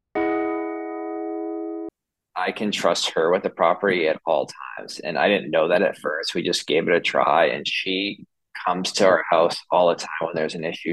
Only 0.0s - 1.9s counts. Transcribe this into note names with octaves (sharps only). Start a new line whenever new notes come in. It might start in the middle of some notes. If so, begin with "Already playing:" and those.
E4 G#4 D#5 F#5